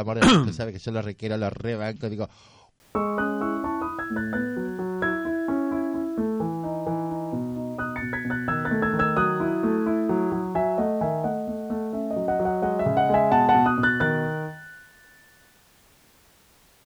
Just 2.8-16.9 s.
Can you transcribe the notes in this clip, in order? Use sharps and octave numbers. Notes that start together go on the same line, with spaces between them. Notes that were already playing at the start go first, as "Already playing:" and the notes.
G#3 C#6 E6
C#4 D#6 F#6
E4 C#6 E6
E4 A5 C#6
B5 D#6
E4
E6 G#6
A2
F#6 A6
B3 F#6 A6
F#3
F#3
E4 E6 G#6
E4
C#4
E4
E4
A3
E3
D#4
E3
D#4
B2
D#4
B2 D#6 F#6
A6 C#7
B2
G#6 B6
B2
F#6 A6
D#3 E6 G#6
F#6 A6
A3
E6 G#6
D#3
E6 G#6
F#3 D#6 F#6
E4
A3
E4
F#3
F#3
F#3 E5 G#5
A3 D#5 F#5
D#3 E5 G#5
A3 D#5 F#5
A3
A3
C#4 E5
D#5
F#3
D#5 F#5
F#3
D#5 F#5
G#3 D#5 F#5
E5
C#3
D#5 F#5
G#3 E5 G#5
B2 F#5 A5
F#5 A5
B2
D#6 F#6
B2
F#6 A6
D#3 F#6 A6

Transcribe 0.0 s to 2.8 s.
amor. mundo, Usted sabe que yo lo requiero, lo rebanco. Digo, ¿o